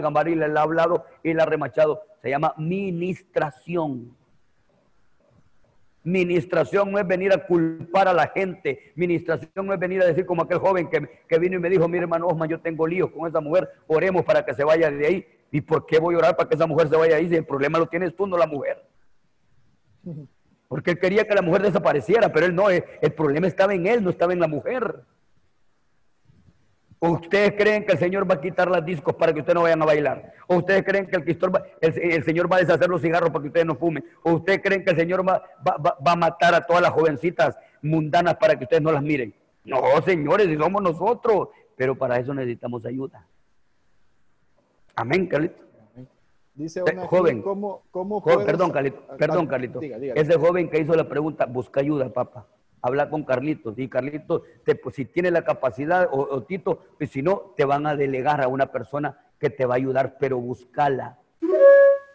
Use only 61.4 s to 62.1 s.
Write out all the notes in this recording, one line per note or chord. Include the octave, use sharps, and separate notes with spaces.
E4
F#4
D#5
C#5